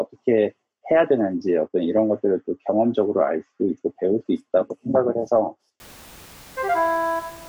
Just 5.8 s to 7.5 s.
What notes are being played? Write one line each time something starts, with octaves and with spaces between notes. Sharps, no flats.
C5
G4
F5
E4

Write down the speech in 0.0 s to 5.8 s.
어떻게 해야 되는지 어떤 이런 것들을 또 경험적으로 알수 있고 배울 수 있다고 생각을 해서